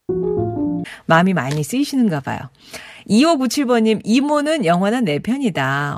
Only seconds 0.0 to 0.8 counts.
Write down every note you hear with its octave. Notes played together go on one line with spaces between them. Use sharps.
F3 F#4
G#4
A2 F4
D4
F3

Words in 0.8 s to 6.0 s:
마음이 많이 쓰이시는가 봐요. 2597번님, 이모는 영원한 내 편이다.